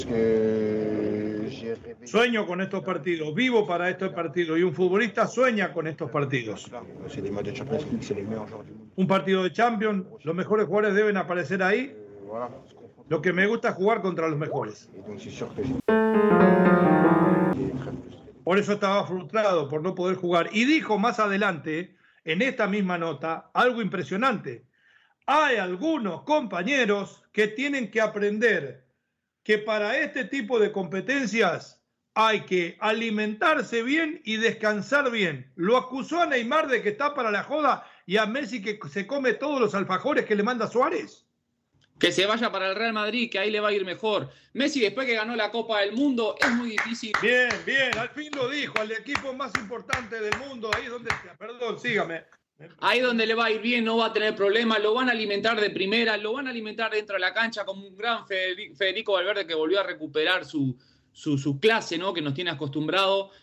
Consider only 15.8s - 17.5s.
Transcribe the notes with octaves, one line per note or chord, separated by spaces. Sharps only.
A3
G#3
F3
F#3
F3
D#3
E3
F#3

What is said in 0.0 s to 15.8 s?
Sueño con estos partidos, vivo para estos partidos y un futbolista sueña con estos partidos. Un partido de Champions, los mejores jugadores deben aparecer ahí. Lo que me gusta es jugar contra los mejores.